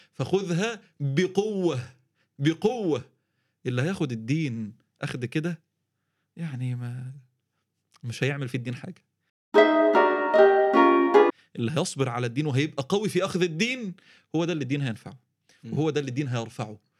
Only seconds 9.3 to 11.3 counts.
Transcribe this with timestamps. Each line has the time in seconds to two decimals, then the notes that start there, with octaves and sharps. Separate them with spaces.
9.54 D#4 G#4 C5 E5
9.93 D4 F#4 A#4 D5
10.34 G4 A#4 D#5
10.73 C#4 F4 A#4
11.14 D4 F4 G#4 B4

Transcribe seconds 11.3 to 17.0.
اللي هيصبر على الدين وهيبقى قوي في أخذ الدين هو ده اللي الدين هينفعه. وهو ده اللي الدين هيرفعه.